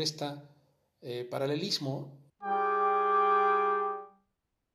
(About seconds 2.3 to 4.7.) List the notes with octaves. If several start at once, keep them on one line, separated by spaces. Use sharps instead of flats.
G3 F4 G#4 G5 D6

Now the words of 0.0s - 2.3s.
este paralelismo